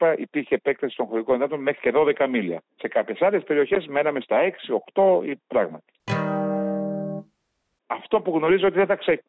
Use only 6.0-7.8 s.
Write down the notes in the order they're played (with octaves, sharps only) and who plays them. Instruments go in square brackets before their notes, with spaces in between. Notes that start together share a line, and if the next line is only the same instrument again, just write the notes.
[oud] D#3 G3 B4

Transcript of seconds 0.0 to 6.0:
Υπήρχε επέκταση των χωρικών υδάτων μέχρι και 12 μίλια. Σε κάποιες άλλες περιοχές μέναμε στα 6, 8 ή πράγματι.